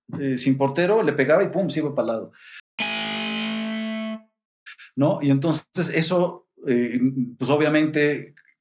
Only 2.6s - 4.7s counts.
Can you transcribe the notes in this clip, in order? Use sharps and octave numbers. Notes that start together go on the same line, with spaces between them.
A3 G#5